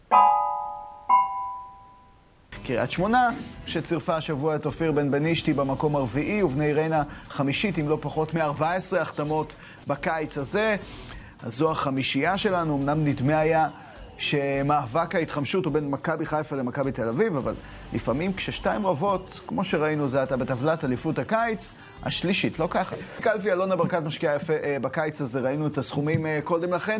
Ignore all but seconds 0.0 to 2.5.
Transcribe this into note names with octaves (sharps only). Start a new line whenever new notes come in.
D5 F#5 G#5 A5 B5 D#6
G5 B5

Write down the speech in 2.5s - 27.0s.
קריית שמונה, שצירפה השבוע את אופיר בן בנישתי במקום הרביעי, ובני ריינה חמישית עם לא פחות מ-14 החתמות בקיץ הזה. אז זו החמישייה שלנו, אמנם נדמה היה שמאבק ההתחמשות הוא בין מכבי חיפה למכבי תל אביב, אבל לפעמים כששתיים רבות, כמו שראינו זה עתה בטבלת אליפות הקיץ, השלישית, לא ככה. קלפי אלונה ברקת משקיעה יפה אה, בקיץ הזה, ראינו את הסכומים אה, קודם לכן.